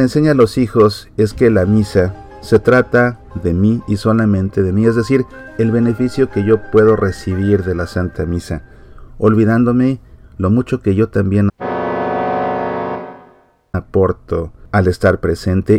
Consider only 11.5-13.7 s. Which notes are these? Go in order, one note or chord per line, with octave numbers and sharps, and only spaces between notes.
F2 A#2 C#3 F#3 B3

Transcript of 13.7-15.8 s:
aporto al estar presente